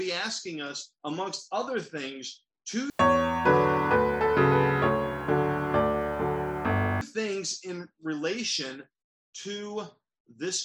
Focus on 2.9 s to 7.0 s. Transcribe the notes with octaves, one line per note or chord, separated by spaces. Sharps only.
E2 C#5
D3 F#3 B4
D2 B4
A4
C#3 F#3
B4
D2 C#5
D3 F#3
D2 D5
D3 F#3
G1